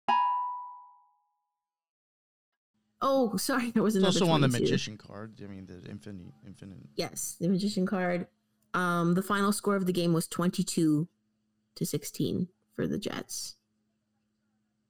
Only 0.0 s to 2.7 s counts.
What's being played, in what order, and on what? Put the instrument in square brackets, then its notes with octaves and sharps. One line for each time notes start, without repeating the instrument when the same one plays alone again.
[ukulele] G#5 A#5 B5